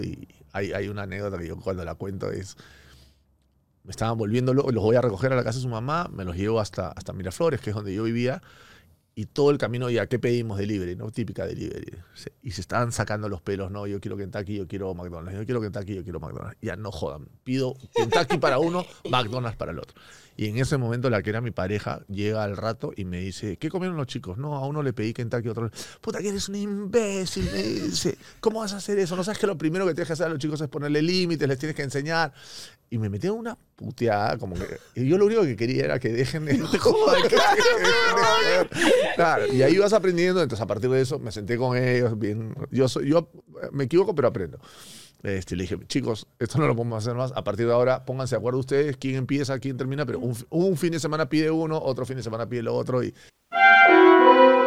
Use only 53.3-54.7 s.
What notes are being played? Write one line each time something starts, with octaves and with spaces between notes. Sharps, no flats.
F5 G5
E4 F#4
C4 B4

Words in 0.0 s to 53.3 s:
y hay, hay una anécdota que yo cuando la cuento es, me estaban volviendo, lo- los voy a recoger a la casa de su mamá, me los llevo hasta, hasta Miraflores, que es donde yo vivía, y todo el camino, ya, ¿qué pedimos? Delivery, ¿no? Típica delivery. Y se estaban sacando los pelos, no, yo quiero Kentucky, yo quiero McDonald's, yo quiero Kentucky, yo quiero McDonald's. Ya no jodan, pido Kentucky para uno, McDonald's para el otro. Y en ese momento la que era mi pareja llega al rato y me dice, ¿qué comieron los chicos? No, a uno le pedí Kentucky, a otro... Puta, que eres un imbécil, me dice. ¿Cómo vas a hacer eso? ¿No sabes que lo primero que tienes que hacer a los chicos es ponerle límites, les tienes que enseñar? Y me metieron una puteada, como que... Y yo lo único que quería era que dejen de... joder. Claro, y ahí vas aprendiendo, entonces a partir de eso me senté con ellos, bien... Yo, soy, yo me equivoco, pero aprendo. Este, le dije, chicos, esto no lo podemos hacer más. A partir de ahora, pónganse de acuerdo ustedes quién empieza, quién termina, pero un, un fin de semana pide uno, otro fin de semana pide el otro y,